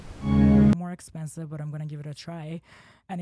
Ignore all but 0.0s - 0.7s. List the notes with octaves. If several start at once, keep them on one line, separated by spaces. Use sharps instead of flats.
D#2 C#3 G#3 C#6